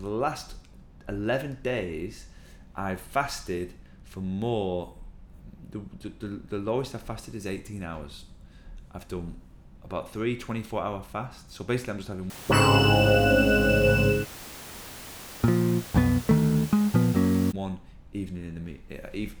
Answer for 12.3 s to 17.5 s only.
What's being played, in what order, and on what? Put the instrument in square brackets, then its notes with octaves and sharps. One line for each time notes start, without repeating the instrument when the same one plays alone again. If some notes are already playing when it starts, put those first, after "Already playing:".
[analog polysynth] A1 G#2 C#3 C4 F#6 E7
[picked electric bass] A#2 F3
B1 F2 B2 B3
D2 D#3 A3
G#3
A#2 F3 B3
F#2 F#3 A#3 C#4